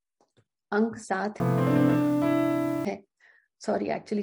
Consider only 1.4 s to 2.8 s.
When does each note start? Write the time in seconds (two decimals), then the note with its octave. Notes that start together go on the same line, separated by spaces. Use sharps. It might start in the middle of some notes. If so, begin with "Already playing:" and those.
Already playing: C3 E3 F3 A3 B3
1.58 C4
1.67 D4
1.75 C4
1.89 D4
2.22 E4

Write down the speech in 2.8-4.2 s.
है। सॉरी एक्चुअली